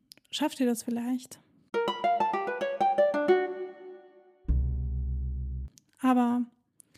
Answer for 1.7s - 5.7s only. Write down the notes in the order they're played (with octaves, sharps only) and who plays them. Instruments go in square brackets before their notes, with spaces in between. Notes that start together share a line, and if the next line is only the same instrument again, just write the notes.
[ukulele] A#4
B5
F5
A5
G4
B4
C#5
G5
D5
D4
F#4
[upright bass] C2 B2